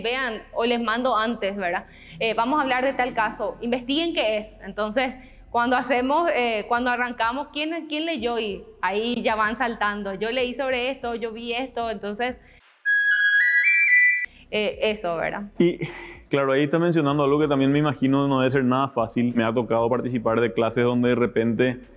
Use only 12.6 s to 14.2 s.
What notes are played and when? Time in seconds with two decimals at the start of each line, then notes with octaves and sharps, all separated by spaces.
12.86 G#6
13.11 F#6
13.16 G#6
13.40 B6
13.64 D7
13.88 B6